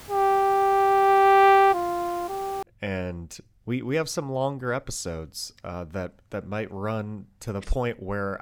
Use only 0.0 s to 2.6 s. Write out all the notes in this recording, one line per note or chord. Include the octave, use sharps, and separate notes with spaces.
G4
F4
G4